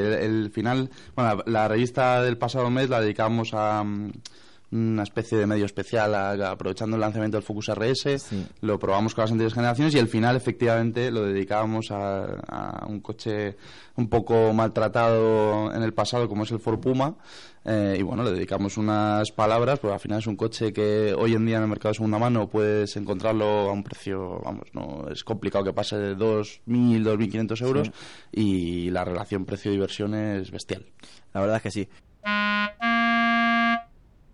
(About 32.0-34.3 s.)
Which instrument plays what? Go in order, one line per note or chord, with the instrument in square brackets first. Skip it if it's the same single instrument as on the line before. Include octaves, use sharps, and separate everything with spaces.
[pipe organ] G#3
A#3